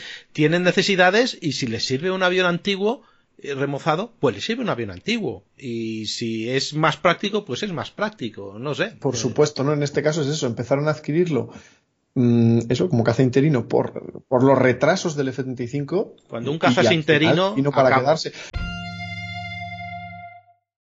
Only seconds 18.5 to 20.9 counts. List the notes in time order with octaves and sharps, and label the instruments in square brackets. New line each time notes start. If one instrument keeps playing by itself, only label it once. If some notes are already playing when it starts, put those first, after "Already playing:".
[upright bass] F2 G#2 [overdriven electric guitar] F5